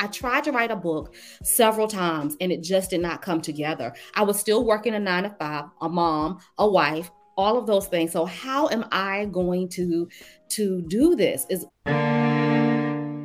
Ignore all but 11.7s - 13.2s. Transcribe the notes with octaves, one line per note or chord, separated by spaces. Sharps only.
D3 A#3